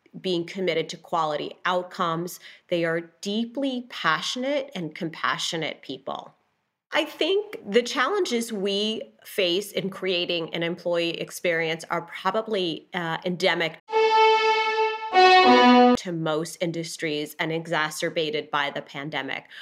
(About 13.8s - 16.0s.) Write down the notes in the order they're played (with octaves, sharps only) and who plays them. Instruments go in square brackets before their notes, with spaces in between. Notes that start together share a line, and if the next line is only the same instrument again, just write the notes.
[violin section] A4
F#4
B3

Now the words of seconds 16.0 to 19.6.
to most industries and exacerbated by the pandemic.